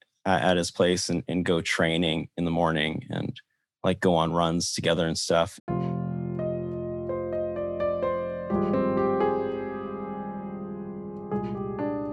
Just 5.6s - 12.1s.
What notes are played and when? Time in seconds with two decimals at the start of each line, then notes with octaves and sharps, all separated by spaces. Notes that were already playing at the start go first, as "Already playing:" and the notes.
5.68 F1 F2 C3 F3 F4
6.39 D#5
7.09 C5
7.33 D#5
7.56 D5
7.80 D5
8.03 C5
8.50 G#1 G2 F3 G#3 G4
8.73 C4
8.97 G4
9.20 G#4
11.31 C2 A#2 G#3 G#4
11.55 G4
11.79 D4